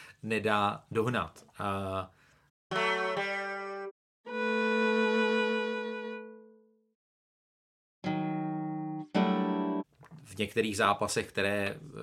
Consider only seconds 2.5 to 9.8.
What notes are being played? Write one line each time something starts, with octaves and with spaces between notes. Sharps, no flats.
F#3 A3
G3
A3 B4
D#3 F#3
F#3 G3 A3 A#3 D4 E4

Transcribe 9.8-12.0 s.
v některých zápasech, které eh,